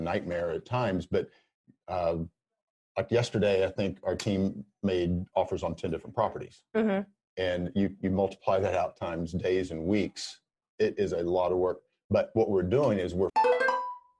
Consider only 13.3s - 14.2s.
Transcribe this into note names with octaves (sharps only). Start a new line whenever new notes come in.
A5
B4
E5
C5
B5